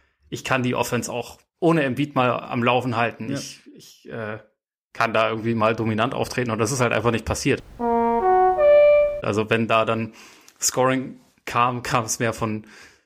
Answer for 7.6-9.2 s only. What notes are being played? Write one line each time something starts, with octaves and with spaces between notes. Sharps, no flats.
A#3
F#4
D5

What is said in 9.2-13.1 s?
Also wenn da dann Scoring kam, kam es mehr von